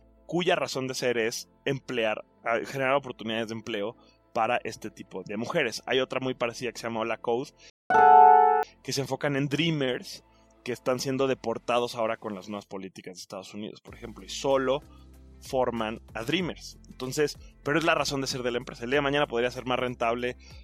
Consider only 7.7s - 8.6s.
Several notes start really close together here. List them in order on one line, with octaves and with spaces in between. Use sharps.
F#5 A4 G#4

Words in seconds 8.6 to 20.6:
que se enfocan en Dreamers, que están siendo deportados ahora con las nuevas políticas de Estados Unidos, por ejemplo, y solo forman a Dreamers. Entonces, pero es la razón de ser de la empresa. El día de mañana podría ser más rentable,